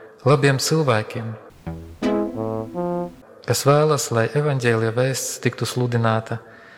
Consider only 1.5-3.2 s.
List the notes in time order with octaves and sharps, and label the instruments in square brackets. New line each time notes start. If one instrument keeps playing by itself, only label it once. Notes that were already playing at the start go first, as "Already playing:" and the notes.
[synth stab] E2
[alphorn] G#3 [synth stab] B3 C4 E4
[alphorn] A2
F3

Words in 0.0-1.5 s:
labiem cilvēkiem,